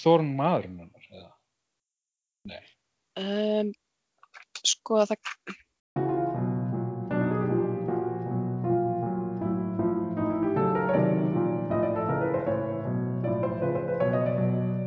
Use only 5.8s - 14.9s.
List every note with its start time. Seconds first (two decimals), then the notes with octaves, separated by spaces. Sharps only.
5.96 C#3 E3 F#4
6.09 F4
6.34 B2 F#3
6.72 A#2 F#3
7.11 B2 F#3 D4
7.21 D#4
7.31 G#4
7.41 G4
7.49 A#2 F3
7.88 A#2 F3 F#4
8.26 B2 F#3
8.64 F3 F4
8.69 A#2
9.02 A#2 F#3
9.41 A2 F#3 E4
9.79 A2 F3
10.17 A2 E3 D#4
10.30 E4
10.43 G4
10.56 C#3 F#3 A4
10.75 A#4
10.89 C#5
10.94 C3 D#3 F#3 D5
11.33 A#2 F3
11.70 A2 F3 D#5
11.83 D5
11.96 A4
12.08 C#3 E3 A#4
12.21 B4
12.34 C5
12.46 A2 E3 C#5
12.85 B2 F#3
13.23 A2 F3 D5
13.43 C5
13.61 C#3 F3 B4
13.75 C5
13.88 B4
14.00 B2 F#3 C#5
14.13 D#5
14.26 D5
14.38 B2 F#3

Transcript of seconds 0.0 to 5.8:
Thorne maðurinn hennar? eða? Um, sko, það